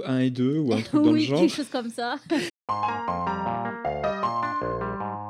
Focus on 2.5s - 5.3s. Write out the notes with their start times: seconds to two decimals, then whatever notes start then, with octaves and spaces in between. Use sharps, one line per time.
2.69 G#2 C6
2.83 G#5
2.88 A#3 A#5
3.08 F2 C6
3.27 G3 A#5
3.46 A#2
3.65 A#3
3.85 D2 F5
4.04 G3 D#5
4.23 A#2 C6
4.43 D4 C6
4.62 A#1
4.81 G3
5.00 G#2